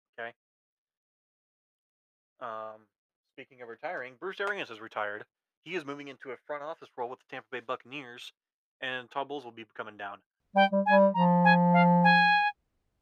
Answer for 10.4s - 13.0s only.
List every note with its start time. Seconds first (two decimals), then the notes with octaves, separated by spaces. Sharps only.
10.56 G3 G5
10.72 G3
10.86 G3 G#5
11.14 F3 A#5
11.44 G#5
11.73 F5
12.04 G#5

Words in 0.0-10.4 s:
Okay. Um, speaking of retiring, Bruce Arians is retired. He is moving into a front office role with the Tampa Bay Buccaneers, and Todd Bowles will be coming down.